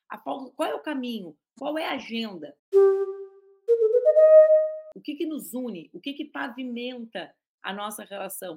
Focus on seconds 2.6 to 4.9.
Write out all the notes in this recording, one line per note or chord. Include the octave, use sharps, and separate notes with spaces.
G4
A#4
A4
B4
D#5
D#5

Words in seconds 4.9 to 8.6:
O que, que nos une? O que, que pavimenta a nossa relação?